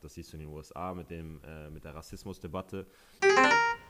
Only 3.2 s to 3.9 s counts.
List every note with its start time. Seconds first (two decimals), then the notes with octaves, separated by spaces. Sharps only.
3.22 G4
3.30 G#4
3.37 C4
3.44 D4
3.51 A#4